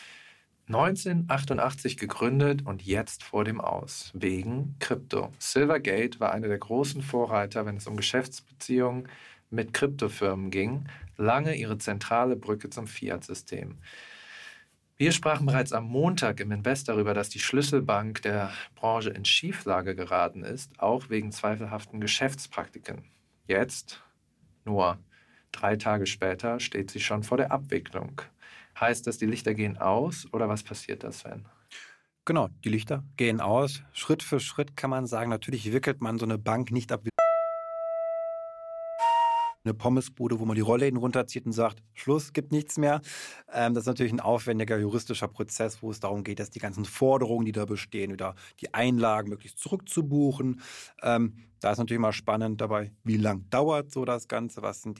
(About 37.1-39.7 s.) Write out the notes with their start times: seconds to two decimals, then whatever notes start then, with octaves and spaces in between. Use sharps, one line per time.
37.19 E5
39.00 A#5